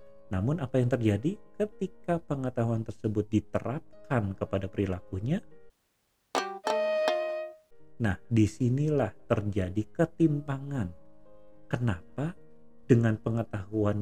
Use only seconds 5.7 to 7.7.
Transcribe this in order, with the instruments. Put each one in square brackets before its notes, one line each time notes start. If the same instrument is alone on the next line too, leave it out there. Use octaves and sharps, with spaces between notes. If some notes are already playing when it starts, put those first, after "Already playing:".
[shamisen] G3 F#4 G4
[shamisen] A3 A4 [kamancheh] D#5
[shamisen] F4